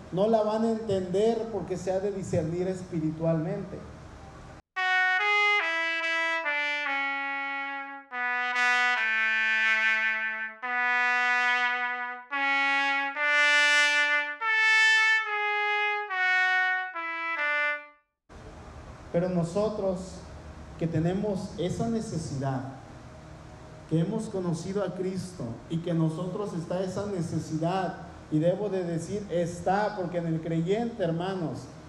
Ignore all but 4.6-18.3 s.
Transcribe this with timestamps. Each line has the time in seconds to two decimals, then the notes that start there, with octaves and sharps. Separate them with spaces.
4.77 F#4
5.19 G#4
5.60 E4
6.02 E4
6.45 D4
6.86 C#4
8.13 B3
8.54 B3
8.97 A3
10.64 B3
12.33 C#4
13.18 D4
14.42 A4
15.26 G#4
16.10 F#4
16.95 E4
17.37 D4